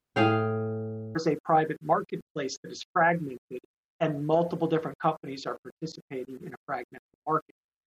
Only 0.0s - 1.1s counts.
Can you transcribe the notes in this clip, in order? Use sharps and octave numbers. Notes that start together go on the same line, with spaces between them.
A2 G#4 F5 G5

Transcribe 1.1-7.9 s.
is a private marketplace that is fragmented and multiple different companies are participating in a fragmented market.